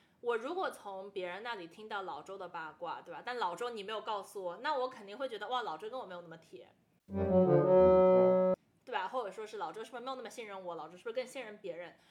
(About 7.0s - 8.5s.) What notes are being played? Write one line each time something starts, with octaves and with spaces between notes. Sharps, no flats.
F#2 G3
F#3
D3 F3
F#3
E2
B2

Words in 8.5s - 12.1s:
对吧？或者说是老周是不是没有那么信任我？老周是不是更信任别人？